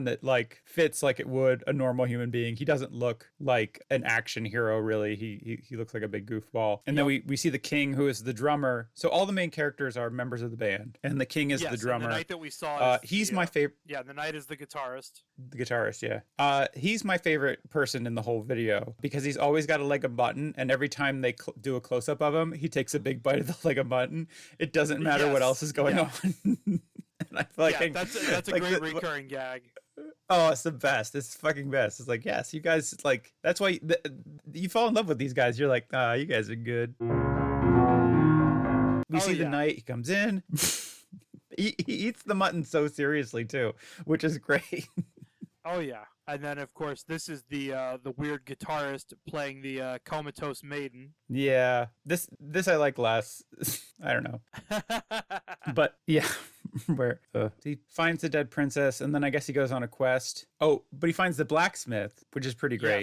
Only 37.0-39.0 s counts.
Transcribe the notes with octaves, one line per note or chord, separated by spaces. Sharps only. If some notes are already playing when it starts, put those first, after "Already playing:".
Already playing: A#2
C#2
C#2
F2 A#2
B2
F2 A#2
D#3
G#1
G#1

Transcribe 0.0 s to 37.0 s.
that like fits like it would a normal human being. He doesn't look like an action hero really. He he, he looks like a big goofball. And then we we see the king who is the drummer. So all the main characters are members of the band, and the king is yes, the drummer. the knight that we saw, Uh, is he's the, my uh, favorite, Yeah, the knight is the guitarist. the guitarist. Yeah, uh, he's my favorite person in the whole video because he's always got a leg of mutton, and every time they cl- do a close up of him, he takes a big bite of the leg of mutton. It doesn't matter what else is going yeah. on. and I feel like yeah, that's a, that's a like great the- recurring gag. Oh, it's the best. It's fucking best. It's like, yes, you guys like that's why th- you fall in love with these guys. You're like, ah, you guys are good.